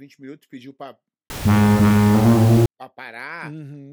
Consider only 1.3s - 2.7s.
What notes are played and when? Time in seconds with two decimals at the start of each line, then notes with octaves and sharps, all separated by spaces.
1.45 G#2
1.79 G#2
2.14 A2
2.24 A#2
2.37 A2
2.49 A#2